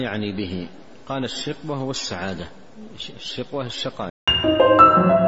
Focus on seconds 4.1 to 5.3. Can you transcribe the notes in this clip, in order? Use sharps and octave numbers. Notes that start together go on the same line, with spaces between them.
F7
D#4
C5
E6
F#3
E5